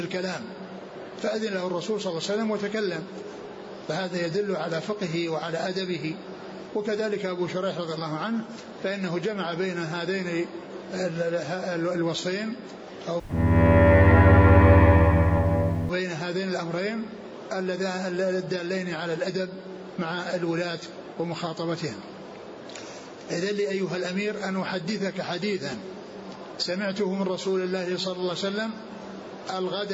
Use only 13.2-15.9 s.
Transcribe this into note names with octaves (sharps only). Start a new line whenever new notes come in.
E2 G2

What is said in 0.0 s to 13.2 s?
الكلام. فأذن له الرسول صلى الله عليه وسلم وتكلم. فهذا يدل على فقهه وعلى أدبه. وكذلك أبو شريح رضي الله عنه فإنه جمع بين هذين الوصفين أو